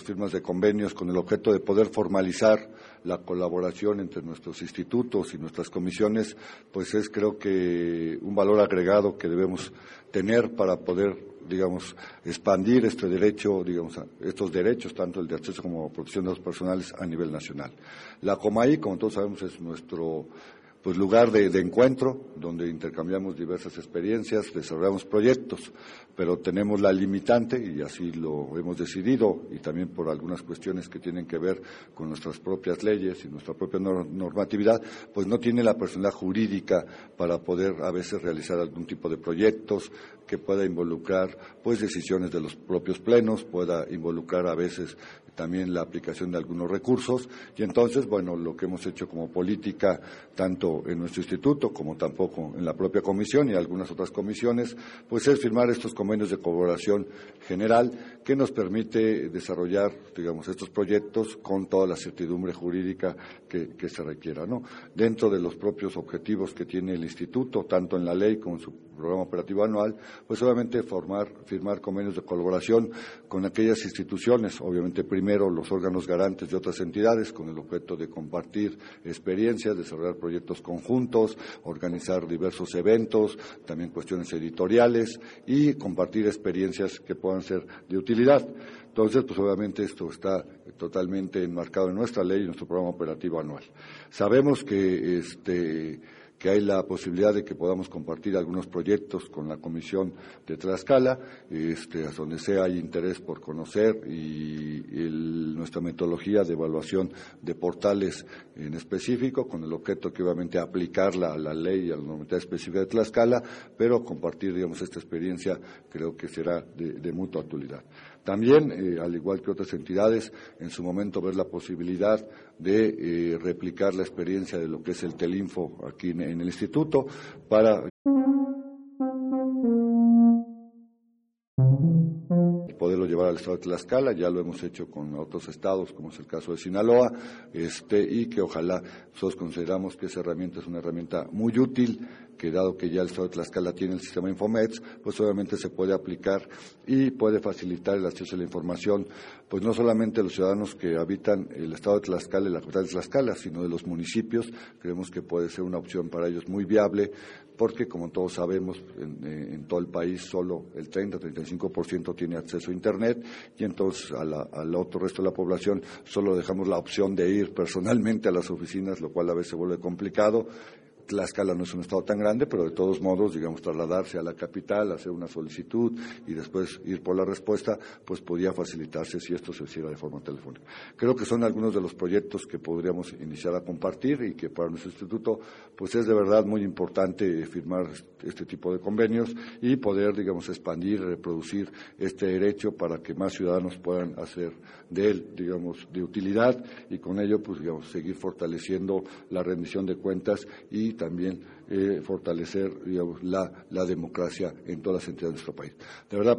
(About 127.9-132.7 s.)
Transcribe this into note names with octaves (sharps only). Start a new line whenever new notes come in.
C#4
C4
C#4
C4
C4
A#3
C3
C#3
E3
F3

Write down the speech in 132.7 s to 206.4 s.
poderlo llevar al estado de Tlaxcala. Ya lo hemos hecho con otros estados, como es el caso de Sinaloa, este, y que ojalá nosotros consideramos que esa herramienta es una herramienta muy útil, que dado que ya el estado de Tlaxcala tiene el sistema Infomets, pues obviamente se puede aplicar y puede facilitar el acceso a la información, pues no solamente a los ciudadanos que habitan el estado de Tlaxcala y la capital de Tlaxcala, sino de los municipios. Creemos que puede ser una opción para ellos muy viable porque como todos sabemos, en, todo el país solo el 30-35% tiene acceso a Internet y entonces al otro resto de la población solo dejamos la opción de ir personalmente a las oficinas, lo cual a veces se vuelve complicado Tlaxcala no es un estado tan grande, pero de todos modos, digamos, trasladarse a la capital, hacer una solicitud y después ir por la respuesta, pues podía facilitarse si esto se hiciera de forma telefónica. Creo que son algunos de los proyectos que podríamos iniciar a compartir y que para nuestro instituto, pues es de verdad muy importante firmar este tipo de convenios y poder, digamos, expandir, reproducir este derecho para que más ciudadanos puedan hacer de él, digamos, de utilidad y con ello, pues, digamos, seguir fortaleciendo la rendición de cuentas y también eh, fortalecer la, democracia en todas las entidades de nuestro país. De verdad,